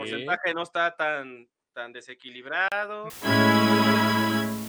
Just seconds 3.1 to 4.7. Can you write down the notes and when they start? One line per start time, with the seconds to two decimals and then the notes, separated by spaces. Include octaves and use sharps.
3.24 A2 G#3 C#4 E4 B5 G#6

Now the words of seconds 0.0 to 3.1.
porcentaje no está tan, tan desequilibrado.